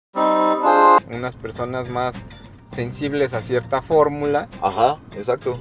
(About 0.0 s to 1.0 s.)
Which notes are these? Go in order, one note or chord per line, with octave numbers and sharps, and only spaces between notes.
G3 C4 D#4
D4 F4 G#4 C5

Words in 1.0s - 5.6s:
unas personas más sensibles a cierta fórmula Ajá, exacto.